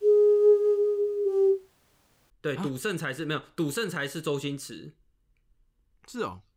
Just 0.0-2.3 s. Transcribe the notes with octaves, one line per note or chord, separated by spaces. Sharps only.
G#4
G4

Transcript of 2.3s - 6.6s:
对，赌圣才是没有，赌圣才是周星驰。是哦。